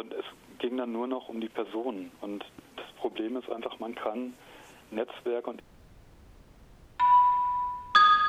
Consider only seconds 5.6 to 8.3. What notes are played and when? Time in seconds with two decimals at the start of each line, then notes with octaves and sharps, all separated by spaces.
7.00 B5
7.95 D#6 G#6